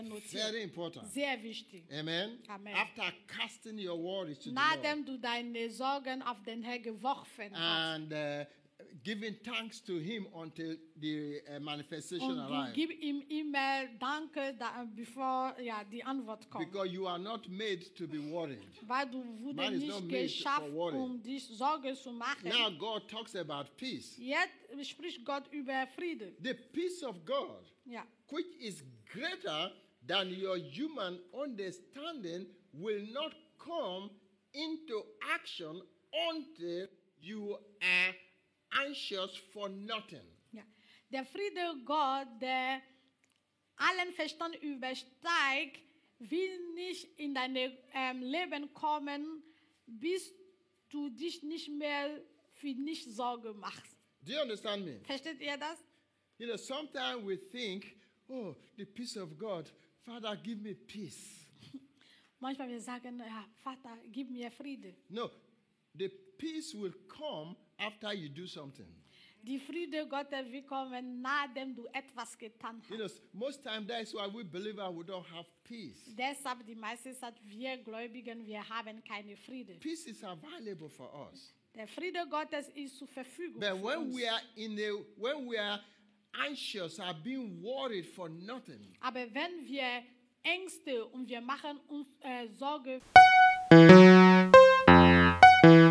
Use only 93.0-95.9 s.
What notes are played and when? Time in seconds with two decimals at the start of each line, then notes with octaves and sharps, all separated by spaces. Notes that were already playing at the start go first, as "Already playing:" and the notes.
93.16 F#5
93.71 E3
93.89 F#3
94.54 C5
94.88 F2
95.43 F#5
95.63 E3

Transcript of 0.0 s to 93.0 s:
Very notiert. important. Sehr wichtig. Amen. Amen. After casting your worries to the Lord Nachdem du deine Sorgen auf den Herrn geworfen hast and uh, giving thanks to Him until the uh, manifestation und arrives. gib ihm immer Danke, da, bevor ja, die Antwort kommt. Because you are not made to be worried. Weil du wurde nicht made geschafft, um dich Sorge zu machen. Now God talks about peace. Jetzt spricht Gott über Friede. The peace of God, Ja. which is greater than your human understanding, will not come into action until you are anxious for nothing. Ja. Der Friede Gott, der allen Verstand übersteigt, will nicht in dein ähm, Leben kommen, bis du dich nicht mehr für nichts Sorge machst. Do you understand me? Versteht ihr das? You know, sometimes we think, oh, the peace of God, Father, give me peace. Manchmal wir sagen, ja, Vater, gib mir Friede. No, the peace will come after you do something. Die Friede Gottes wird kommen, nachdem du etwas getan You know, most times that's why we believers we don't have peace. Deshalb die meiste Zeit, wir Gläubigen, wir haben keine Friede. Peace is available for us. Der Friede Gottes ist zur Verfügung But when we are in a when we are anxious or being worried for nothing, ah, Aber wenn wir Ängste und wir machen uns äh, eh, Sorge